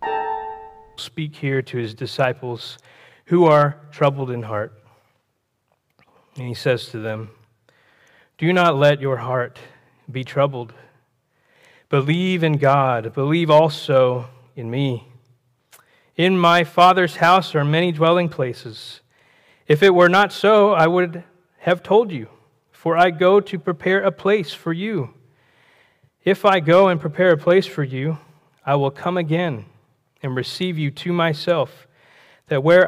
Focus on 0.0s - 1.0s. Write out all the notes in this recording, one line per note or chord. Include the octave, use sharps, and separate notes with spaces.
A4 G5 A5 A#5